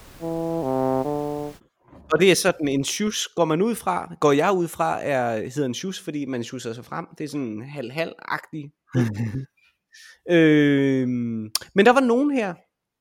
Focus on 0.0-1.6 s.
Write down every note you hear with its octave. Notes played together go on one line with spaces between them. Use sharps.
E3
C3
D3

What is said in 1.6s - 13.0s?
Og det er sådan en shoes, går man ud fra, går jeg ud fra, er, hedder en shoes, fordi man shoeser sig frem. Det er sådan halv-halv-agtig. øh, men der var nogen her,